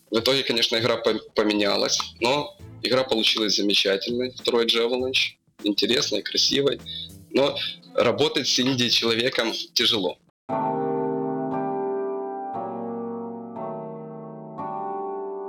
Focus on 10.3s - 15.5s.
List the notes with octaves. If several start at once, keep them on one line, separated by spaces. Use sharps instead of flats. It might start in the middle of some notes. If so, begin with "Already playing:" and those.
C3 D#3 A3 D4
G3 D4 G4
A#2 F#3 A#3
D#3 F#3 A3
G3 D4 F#4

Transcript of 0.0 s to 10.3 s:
В итоге, конечно, игра поменялась, но игра получилась замечательной, второй Avalanche, интересной, красивой, но работать с инди-человеком тяжело.